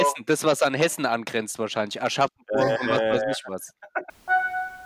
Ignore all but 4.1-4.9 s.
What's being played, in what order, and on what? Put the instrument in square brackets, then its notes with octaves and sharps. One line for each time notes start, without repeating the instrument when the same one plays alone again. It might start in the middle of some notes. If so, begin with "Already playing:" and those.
[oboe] F#5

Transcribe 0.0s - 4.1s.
Hessen, das, was an Hessen angrenzt wahrscheinlich. Aschaffenburg und was weiß ich was.